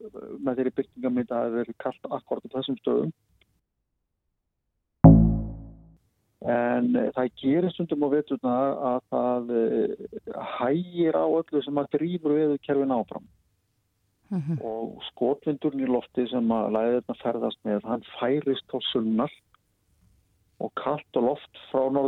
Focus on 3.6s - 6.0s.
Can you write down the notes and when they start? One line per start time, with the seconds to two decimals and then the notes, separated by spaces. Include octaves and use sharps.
5.04 A1